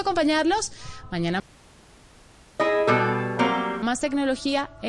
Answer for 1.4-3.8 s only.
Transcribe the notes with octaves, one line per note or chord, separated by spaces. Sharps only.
E4 G#4 D#5
B2 G3 A4
F#3 G3 A#3 C4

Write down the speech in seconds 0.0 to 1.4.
acompañarlos. Mañana